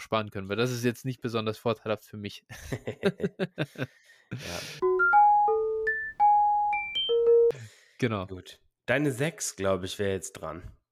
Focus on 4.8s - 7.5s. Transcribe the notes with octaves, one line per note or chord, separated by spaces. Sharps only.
F#4
F6
G#5
A4
A6
G#5
D7
G7
A#4
A#4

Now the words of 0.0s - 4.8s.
sparen können, weil das ist jetzt nicht besonders vorteilhaft für mich. ja.